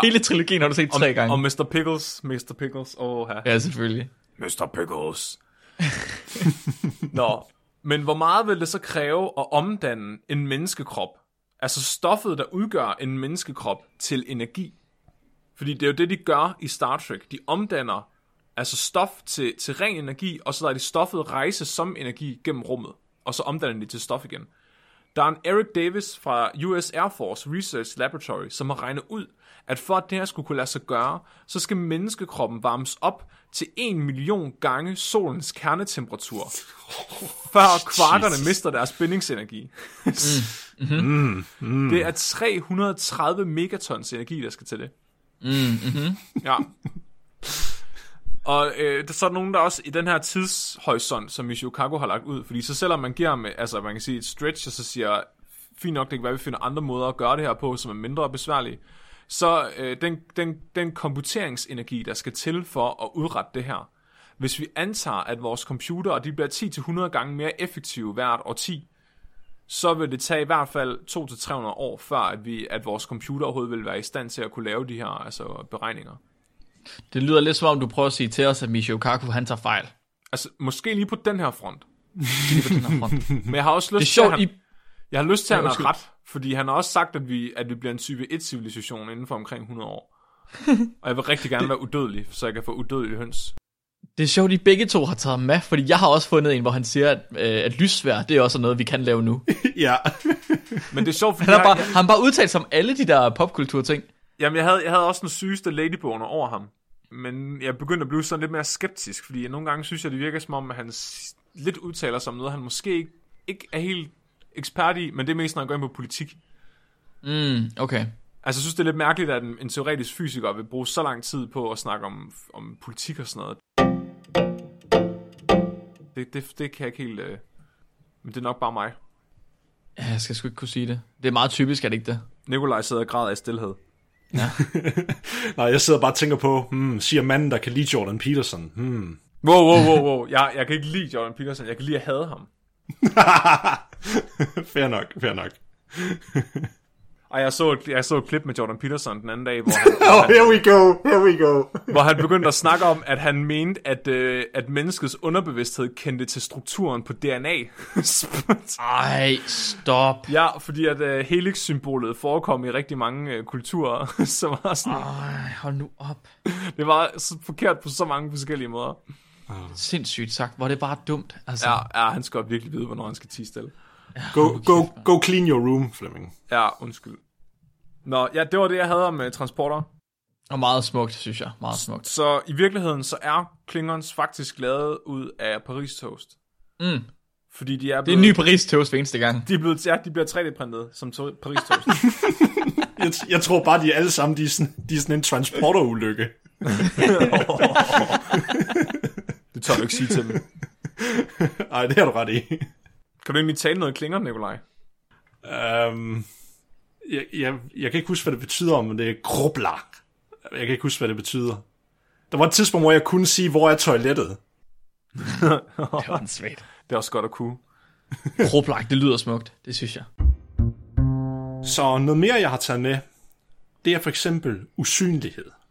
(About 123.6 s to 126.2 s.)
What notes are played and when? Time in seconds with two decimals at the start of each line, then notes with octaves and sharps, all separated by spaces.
123.78 C3 F3 G3 G4
124.35 A#2 F3
124.92 A2 F3 A3 A4
125.49 A2 F3 G3 G4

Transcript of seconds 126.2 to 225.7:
Det, det, det kan jeg ikke helt... Øh... Men det er nok bare mig. Ja, jeg skal sgu ikke kunne sige det. Det er meget typisk, er det ikke det? Nikolaj sidder og græder af stillhed. Nej, jeg sidder bare og tænker på, hmm, siger manden, der kan lide Jordan Peterson. Hmm. Wow, wow, wow, wow. Jeg, jeg kan ikke lide Jordan Peterson. Jeg kan lide at hade ham. fair nok, fair nok. Og jeg så, et, jeg så et klip med Jordan Peterson den anden dag, hvor han, Oh, here we go, here we go. hvor han begyndte at snakke om, at han mente, at, øh, at menneskets underbevidsthed kendte til strukturen på DNA. Ej, stop. ja, fordi at øh, helix-symbolet forekom i rigtig mange øh, kulturer, så var sådan, Ej, hold nu op. det var så forkert på så mange forskellige måder. Sindssygt sagt, hvor er det bare dumt. Altså, Ja, ja, han skal godt virkelig vide, hvornår han skal tige stille. Go, go, go clean your room, Fleming. Ja, undskyld. Nå, ja, det var det, jeg havde om uh, transporter. Og meget smukt, synes jeg. Meget smukt. Så i virkeligheden, så er Klingons faktisk lavet ud af Paris Toast. Mm. Fordi de er Det er en ny Paris toast hver eneste gang. De, er blevet, ja, de bliver 3D-printet som to- Paris Toast. Jeg, jeg tror bare, de er alle sammen, de er sådan, de er sådan en transporterulykke. tør du ikke sige til dem. Ej, det har du ret i. Kan du egentlig tale noget klinger, Nikolaj? Um, jeg, jeg, jeg kan ikke huske, hvad det betyder, men det er grubla. Jeg kan ikke huske, hvad det betyder. Der var et tidspunkt, hvor jeg kunne sige, hvor er toilettet. Det var en svagt. Det er også godt at kunne. Kroplagt, det lyder smukt. Det synes jeg. Så noget mere, jeg har taget med, det er for eksempel usynlighed.